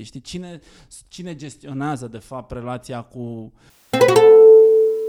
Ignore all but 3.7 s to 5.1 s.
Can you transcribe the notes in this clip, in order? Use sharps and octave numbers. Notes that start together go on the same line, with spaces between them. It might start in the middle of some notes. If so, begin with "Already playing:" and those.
C4
B4
F#4
A4